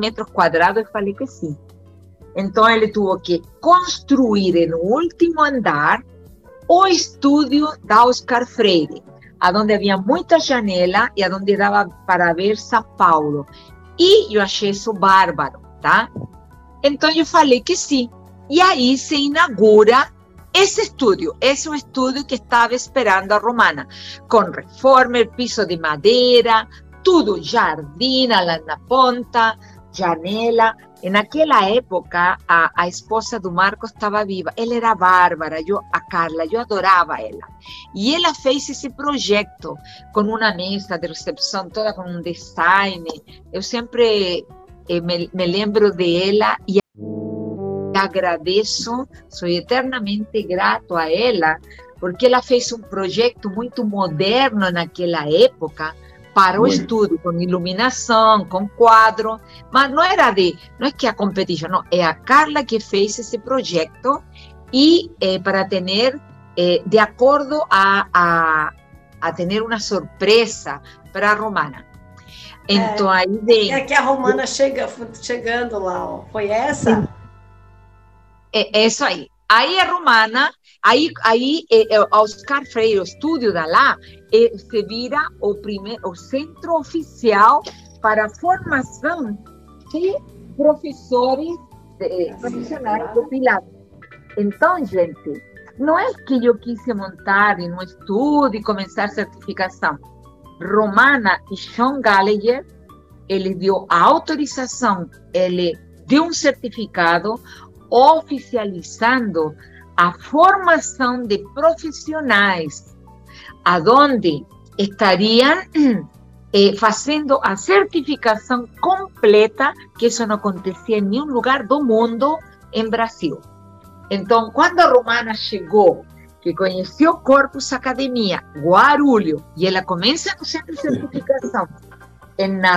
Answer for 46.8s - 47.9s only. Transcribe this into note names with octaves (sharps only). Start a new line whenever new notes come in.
G#2 E3 A3
G2 D3 G3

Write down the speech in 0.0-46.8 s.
metros quadrados, eu falei que sim. Então ele teve que construir no último andar o estúdio da Oscar Freire, aonde havia muita janela e aonde dava para ver São Paulo. E eu achei isso bárbaro, tá? Então eu falei que sim. E aí se inaugura ese estudio es un estudio que estaba esperando a Romana, con reforma, el piso de madera, todo, jardín, la ponta, janela. En aquella época, a, esposa de Marco estaba viva. Él era bárbara, yo a Carla, yo adoraba a ella. Y ella fez ese proyecto con una mesa de recepción, toda con un design. Yo siempre eh, me, me, lembro de ela e